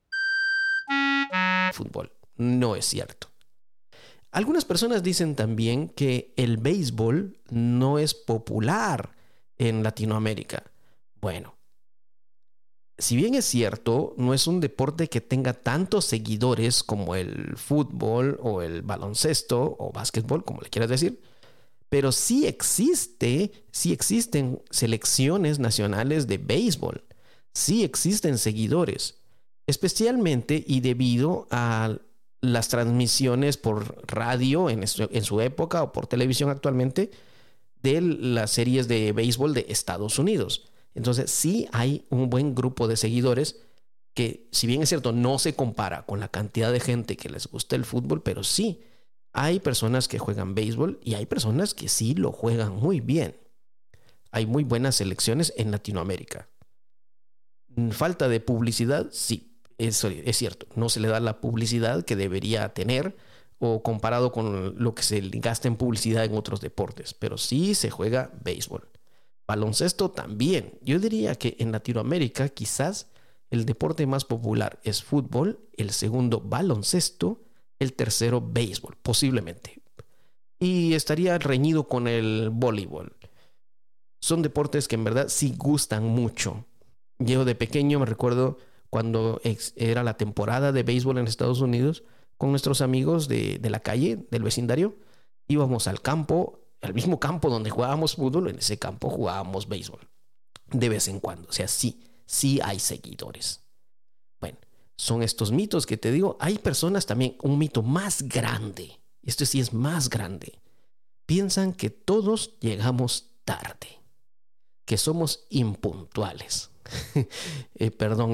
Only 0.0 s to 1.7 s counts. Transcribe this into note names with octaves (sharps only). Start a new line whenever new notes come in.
G6
C#4
F#3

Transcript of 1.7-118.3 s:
fútbol. No es cierto. Algunas personas dicen también que el béisbol no es popular en Latinoamérica. Bueno, si bien es cierto, no es un deporte que tenga tantos seguidores como el fútbol o el baloncesto o básquetbol, como le quieras decir, pero sí existe, sí existen selecciones nacionales de béisbol, sí existen seguidores, especialmente y debido a las transmisiones por radio en su, en su época o por televisión actualmente de las series de béisbol de Estados Unidos. Entonces sí hay un buen grupo de seguidores que, si bien es cierto, no se compara con la cantidad de gente que les gusta el fútbol, pero sí hay personas que juegan béisbol y hay personas que sí lo juegan muy bien. Hay muy buenas selecciones en Latinoamérica. Falta de publicidad, sí, eso es cierto. No se le da la publicidad que debería tener o comparado con lo que se gasta en publicidad en otros deportes, pero sí se juega béisbol. Baloncesto también. Yo diría que en Latinoamérica quizás el deporte más popular es fútbol, el segundo baloncesto el tercero béisbol, posiblemente. Y estaría reñido con el voleibol. Son deportes que en verdad sí gustan mucho. Yo de pequeño me recuerdo cuando era la temporada de béisbol en Estados Unidos, con nuestros amigos de, la calle, del vecindario, íbamos al campo, al mismo campo donde jugábamos fútbol, en ese campo jugábamos béisbol. De vez en cuando. O sea, sí, sí hay seguidores son estos mitos que te digo. Hay personas también, un mito más grande, esto sí es más grande, piensan que todos llegamos tarde, que somos impuntuales. Eh, perdón,